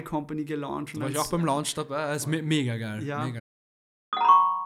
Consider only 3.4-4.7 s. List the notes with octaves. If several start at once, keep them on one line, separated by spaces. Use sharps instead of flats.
F#5 A#5 B5 C#6 D#6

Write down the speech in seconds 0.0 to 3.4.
Company gelauncht. War ich auch beim Launch dabei, ist me mega geil. ja, mega